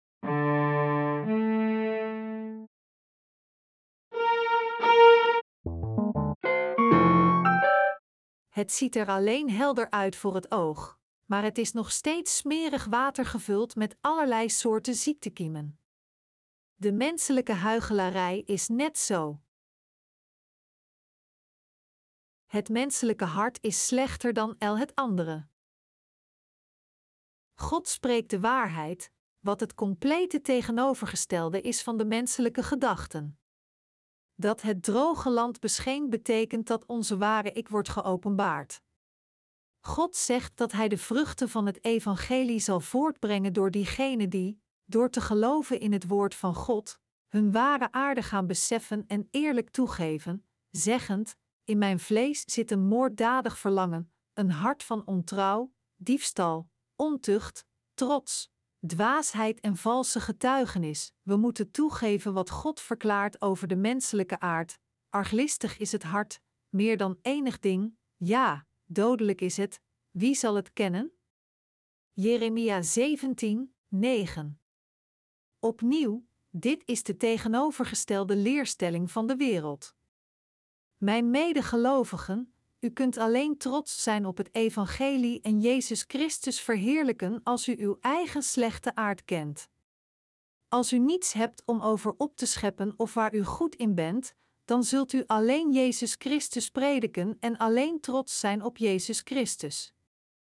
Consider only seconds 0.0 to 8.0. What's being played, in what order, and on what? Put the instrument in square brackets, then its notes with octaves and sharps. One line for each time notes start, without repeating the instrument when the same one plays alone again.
[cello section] D3
A3
[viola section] A#4
A#4
[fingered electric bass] E2
A2
G#3 A#3
D#2 D3 G#3
[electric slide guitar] F#4 C5
[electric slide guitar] A#3 [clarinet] C#6
[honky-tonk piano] F1 E3 [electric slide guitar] C3 F3
[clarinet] G5 [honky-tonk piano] E6
[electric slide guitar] C#5 D5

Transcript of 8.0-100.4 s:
Het ziet er alleen helder uit voor het oog, maar het is nog steeds smerig water gevuld met allerlei soorten ziektekiemen. De menselijke huichelarij is net zo. Het menselijke hart is slechter dan el het andere. God spreekt de waarheid, wat het complete tegenovergestelde is van de menselijke gedachten. Dat het droge land bescheen betekent dat onze ware ik wordt geopenbaard. God zegt dat Hij de vruchten van het evangelie zal voortbrengen door diegenen die, door te geloven in het woord van God, hun ware aarde gaan beseffen en eerlijk toegeven, zeggend: In mijn vlees zit een moorddadig verlangen, een hart van ontrouw, diefstal, ontucht, trots, dwaasheid en valse getuigenis. We moeten toegeven wat God verklaart over de menselijke aard. Arglistig is het hart, meer dan enig ding, ja, dodelijk is het, wie zal het kennen? Jeremia 17, 9. Opnieuw, dit is de tegenovergestelde leerstelling van de wereld. Mijn medegelovigen, u kunt alleen trots zijn op het Evangelie en Jezus Christus verheerlijken als u uw eigen slechte aard kent. Als u niets hebt om over op te scheppen of waar u goed in bent, dan zult u alleen Jezus Christus prediken en alleen trots zijn op Jezus Christus.